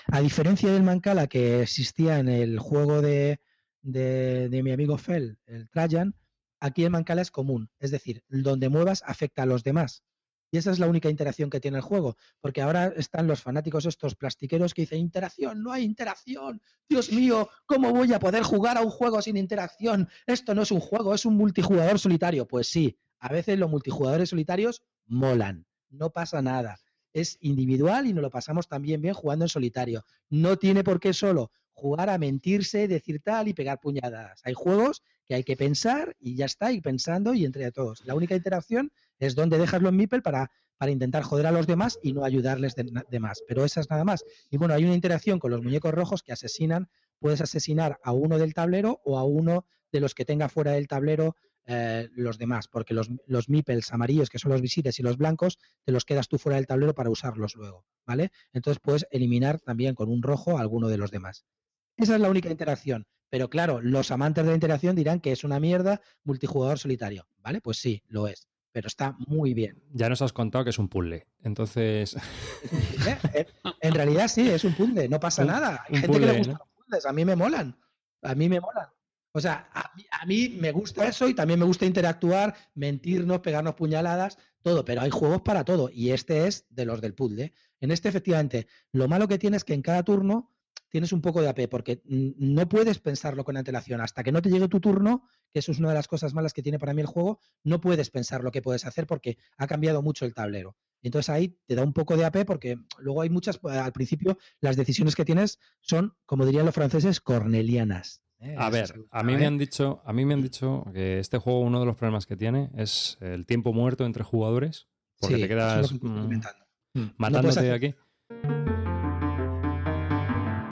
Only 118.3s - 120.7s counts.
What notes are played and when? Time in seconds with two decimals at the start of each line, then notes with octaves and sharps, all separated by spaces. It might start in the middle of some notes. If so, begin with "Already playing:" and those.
Already playing: A#3
118.44 D3 A#3
118.67 F2 A3
118.86 F3
119.03 D3
119.21 D3
119.38 C3
119.63 D3
119.86 D#3
120.10 G2 D3
120.29 A#2
120.34 G2
120.46 A2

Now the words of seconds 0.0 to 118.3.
A diferencia del Mancala que existía en el juego de, de, de mi amigo Fell, el Trajan, aquí el Mancala es común. Es decir, donde muevas afecta a los demás. Y esa es la única interacción que tiene el juego, porque ahora están los fanáticos estos plastiqueros que dicen, interacción, no hay interacción, Dios mío, ¿cómo voy a poder jugar a un juego sin interacción? Esto no es un juego, es un multijugador solitario. Pues sí, a veces los multijugadores solitarios molan, no pasa nada. Es individual y nos lo pasamos también bien jugando en solitario. No tiene por qué solo jugar a mentirse, decir tal y pegar puñadas. Hay juegos que hay que pensar y ya está, y pensando y entre todos. La única interacción es donde dejas los meeple para, para intentar joder a los demás y no ayudarles de, más. Pero esa es nada más. Y bueno, hay una interacción con los muñecos rojos que asesinan. Puedes asesinar a uno del tablero o a uno de los que tenga fuera del tablero eh, los demás, porque los, los meeples amarillos, que son los visites, y los blancos, te los quedas tú fuera del tablero para usarlos luego, ¿vale? Entonces puedes eliminar también con un rojo a alguno de los demás. Esa es la única interacción. Pero claro, los amantes de la interacción dirán que es una mierda multijugador solitario, ¿vale? Pues sí, lo es. Pero está muy bien. Ya nos has contado que es un puzzle. Entonces. Eh, en realidad sí, es un puzzle, no pasa nada. Hay gente que le gusta los puzzles, a mí me molan. A mí me molan. O sea, a mí, me gusta eso y también me gusta interactuar, mentirnos, pegarnos puñaladas, todo, pero hay juegos para todo y este es de los del puzzle. En este, efectivamente, lo malo que tiene es que en cada turno tienes un poco de AP, porque no puedes pensarlo con antelación. Hasta que no te llegue tu turno, que eso es una de las cosas malas que tiene para mí el juego, no puedes pensar lo que puedes hacer porque ha cambiado mucho el tablero. Entonces ahí te da un poco de AP porque luego hay muchas, al principio las decisiones que tienes son, como dirían los franceses, cornelianas. ¿eh? A ver, a mí me han dicho, a mí me han dicho que este juego uno de los problemas que tiene es el tiempo muerto entre jugadores, porque te quedas mm, matándote de aquí